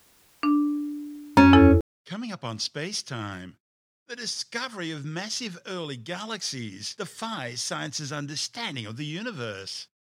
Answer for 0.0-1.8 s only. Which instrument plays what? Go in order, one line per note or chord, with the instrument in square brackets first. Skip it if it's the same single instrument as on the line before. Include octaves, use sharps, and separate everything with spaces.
[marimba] D4
[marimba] F#2 C#5 [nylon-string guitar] C#4
[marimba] E2 E4 A4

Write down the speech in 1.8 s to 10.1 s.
Coming up on Spacetime, the discovery of massive early galaxies defies science's understanding of the universe.